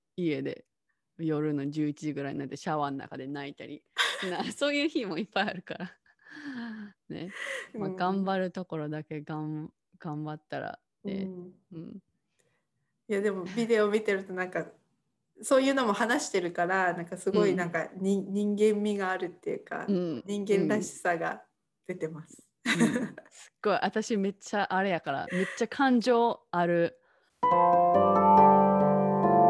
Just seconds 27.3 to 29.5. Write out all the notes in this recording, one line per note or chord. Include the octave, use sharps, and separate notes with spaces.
B4
F3 C5
C5
G2 D5
A4
D3 G4
D3
A2 F4